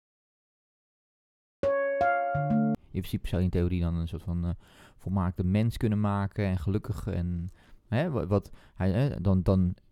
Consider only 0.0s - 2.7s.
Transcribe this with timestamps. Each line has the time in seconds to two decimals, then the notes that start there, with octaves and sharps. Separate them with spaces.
1.63 C#5
2.01 F5
2.35 D3
2.50 A3